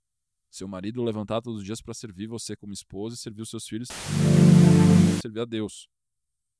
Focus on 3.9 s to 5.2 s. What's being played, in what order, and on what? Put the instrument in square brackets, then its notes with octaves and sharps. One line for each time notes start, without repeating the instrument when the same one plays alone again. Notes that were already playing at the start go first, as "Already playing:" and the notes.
[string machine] G2 D3 F3 A3